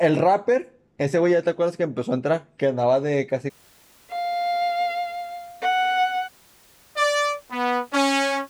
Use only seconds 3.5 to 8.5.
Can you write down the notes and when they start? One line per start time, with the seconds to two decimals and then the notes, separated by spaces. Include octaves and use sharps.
4.10 F5
5.62 F#5
6.97 D5
7.51 B3
7.93 C#4